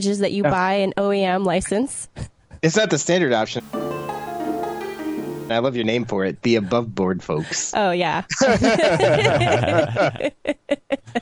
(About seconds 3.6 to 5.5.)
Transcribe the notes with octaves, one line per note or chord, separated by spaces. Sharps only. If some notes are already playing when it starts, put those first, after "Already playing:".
Already playing: D2
D2 D3 F3 D5
C5
G#4
F4
D#4
D2 D3 F3 F4
G#4
G4
D#4
D2 D3 F3